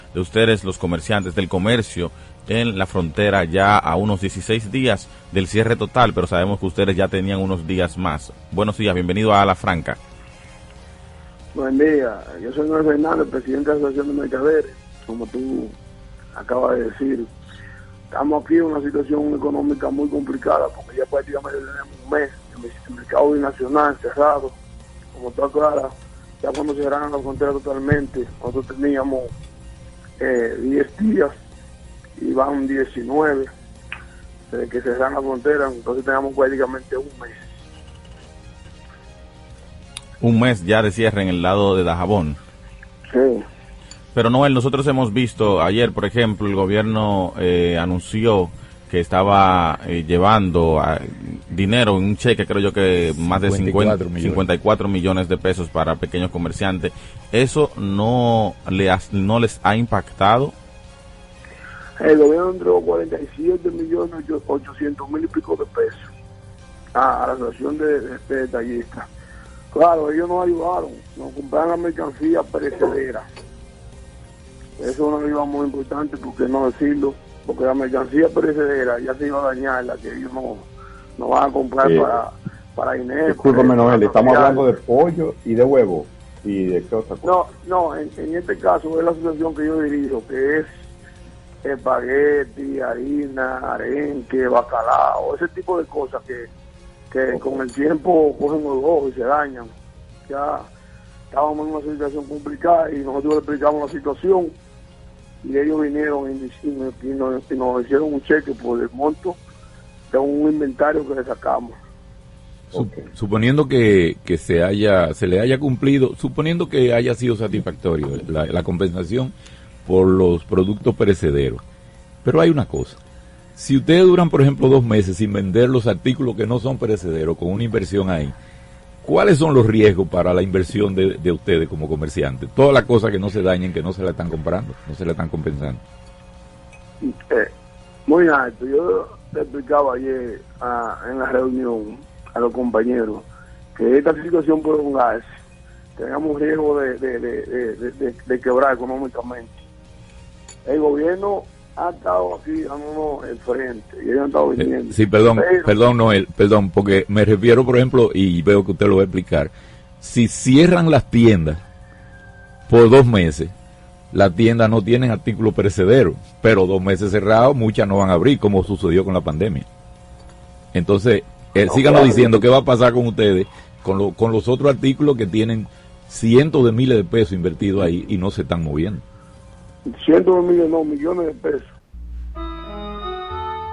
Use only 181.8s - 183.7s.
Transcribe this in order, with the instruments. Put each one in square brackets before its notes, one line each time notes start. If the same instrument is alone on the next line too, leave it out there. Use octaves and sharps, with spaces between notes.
[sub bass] A#1
[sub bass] A1 [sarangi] E4 [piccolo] D#6
[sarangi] G#3
F#4
[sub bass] E2 [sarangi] A4